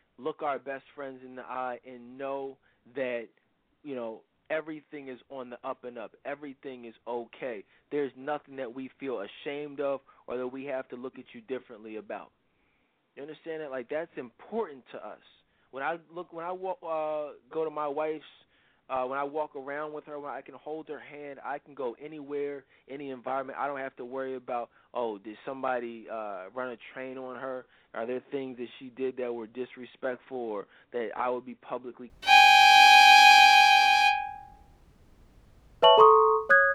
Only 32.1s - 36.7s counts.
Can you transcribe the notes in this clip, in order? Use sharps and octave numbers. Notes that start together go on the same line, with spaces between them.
G5 G#5
B4 C#5 E5 A5 C#6 F#7
A4 A#5 C6 C#6 D#6
C#5 D#6 F#6 G#6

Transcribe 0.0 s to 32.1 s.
look our best friends in the eye, and know that, you know, everything is on the up and up. Everything is okay. There's nothing that we feel ashamed of or that we have to look at you differently about. You understand that? Like that's important to us. When I look, when I walk, uh, go to my wife's uh, when I walk around with her, when I can hold her hand, I can go anywhere, any environment. I don't have to worry about, oh, did somebody uh, run a train on her? Are there things that she did that were disrespectful or that I would be publicly